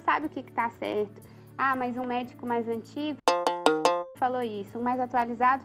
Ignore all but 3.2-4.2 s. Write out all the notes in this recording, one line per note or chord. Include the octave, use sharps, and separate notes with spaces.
F3
F3
D#3
F3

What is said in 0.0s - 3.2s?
sabe o que está certo ah, mas um médico mais antigo